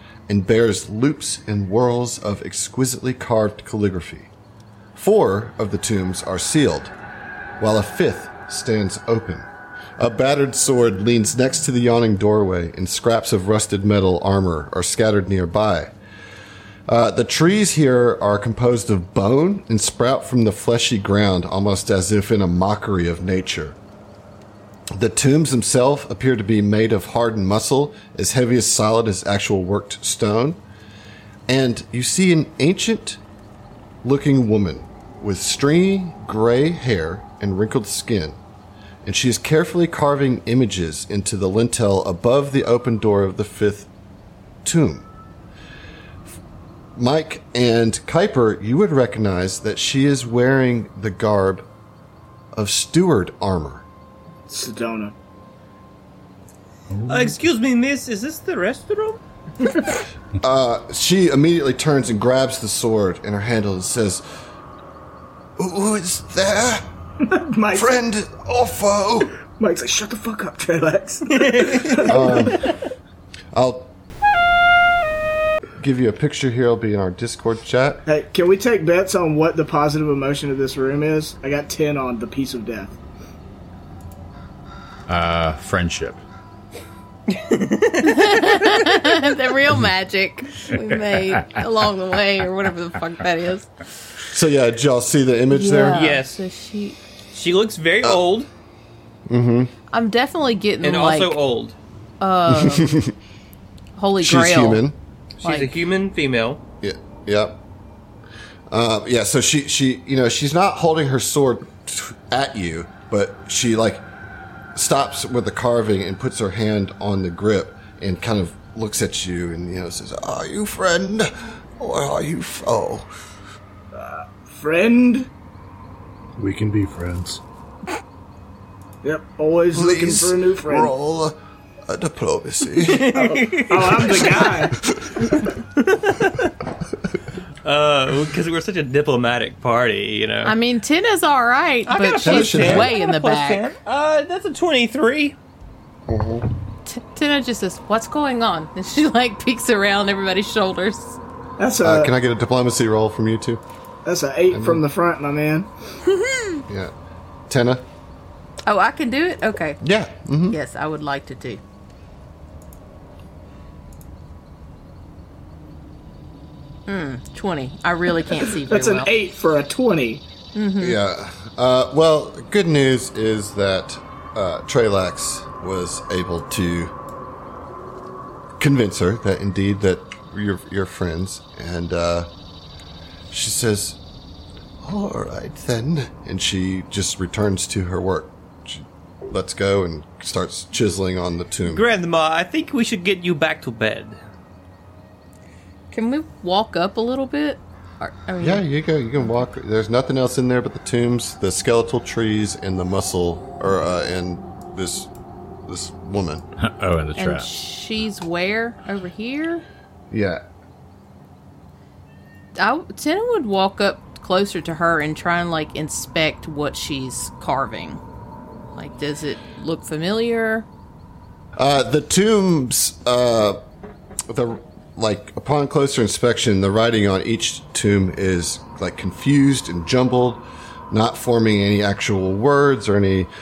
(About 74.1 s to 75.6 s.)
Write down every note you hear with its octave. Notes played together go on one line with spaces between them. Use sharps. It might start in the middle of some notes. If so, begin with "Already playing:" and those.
G#5
F5
D#5